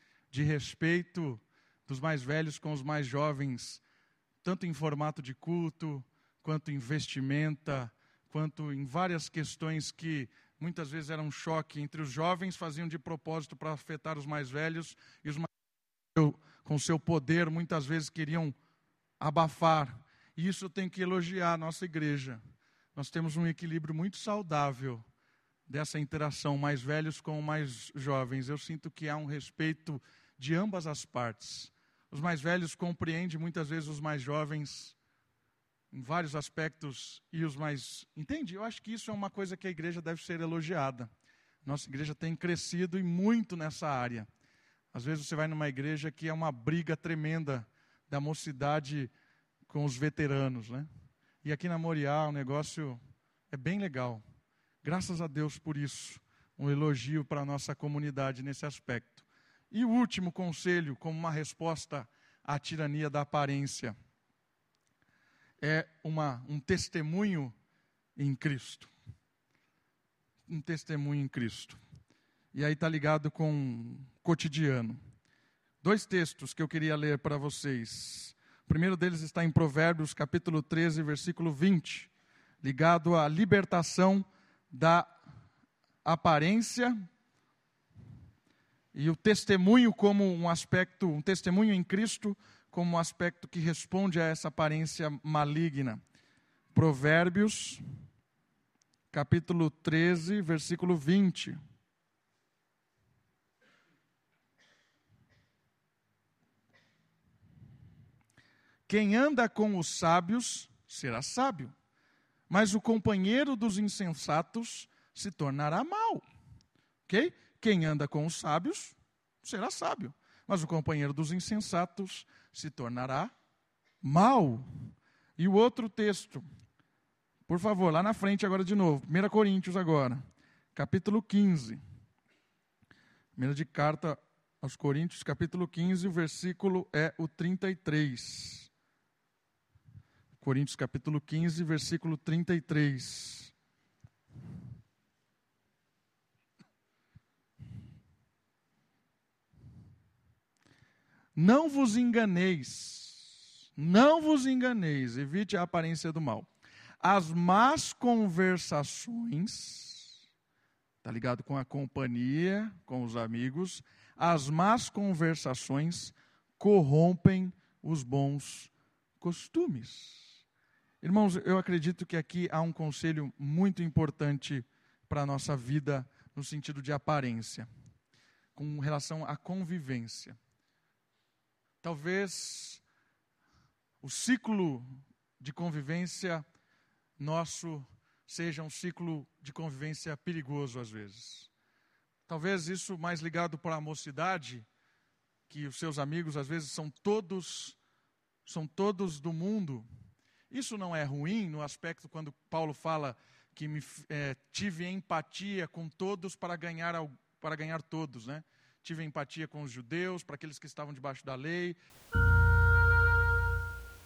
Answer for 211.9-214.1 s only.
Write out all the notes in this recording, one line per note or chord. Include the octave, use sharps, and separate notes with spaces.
A#1 F2 A#4 F#6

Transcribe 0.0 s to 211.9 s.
de respeito dos mais velhos com os mais jovens, tanto em formato de culto, quanto em vestimenta, quanto em várias questões que muitas vezes eram um choque entre os jovens, faziam de propósito para afetar os mais velhos, e os mais com seu poder, muitas vezes queriam abafar. E isso tem que elogiar a nossa igreja. Nós temos um equilíbrio muito saudável dessa interação mais velhos com mais jovens. Eu sinto que há um respeito de ambas as partes. Os mais velhos compreendem muitas vezes os mais jovens em vários aspectos e os mais. Entende? Eu acho que isso é uma coisa que a igreja deve ser elogiada. Nossa igreja tem crescido e muito nessa área. Às vezes você vai numa igreja que é uma briga tremenda da mocidade com os veteranos, né? E aqui na Moriá o negócio é bem legal. Graças a Deus por isso. Um elogio para a nossa comunidade nesse aspecto. E o último conselho, como uma resposta à tirania da aparência, é uma, um testemunho em Cristo. Um testemunho em Cristo. E aí está ligado com cotidiano. Dois textos que eu queria ler para vocês. O primeiro deles está em Provérbios, capítulo 13, versículo 20, ligado à libertação da aparência e o testemunho como um aspecto, um testemunho em Cristo como um aspecto que responde a essa aparência maligna. Provérbios, capítulo 13, versículo 20. Quem anda com os sábios será sábio, mas o companheiro dos insensatos se tornará mau. Ok? Quem anda com os sábios será sábio, mas o companheiro dos insensatos se tornará mau. E o outro texto, por favor, lá na frente agora de novo, 1 Coríntios agora, capítulo 15. Primeira de carta aos Coríntios, capítulo 15, o versículo é o 33. Coríntios capítulo 15, versículo 33. Não vos enganeis, não vos enganeis, evite a aparência do mal. As más conversações, está ligado com a companhia, com os amigos, as más conversações corrompem os bons costumes. Irmãos, eu acredito que aqui há um conselho muito importante para a nossa vida no sentido de aparência, com relação à convivência. Talvez o ciclo de convivência nosso seja um ciclo de convivência perigoso às vezes. Talvez isso mais ligado para a mocidade, que os seus amigos às vezes são todos são todos do mundo isso não é ruim no aspecto quando Paulo fala que me, é, tive empatia com todos para ganhar, para ganhar todos, né? Tive empatia com os judeus, para aqueles que estavam debaixo da lei,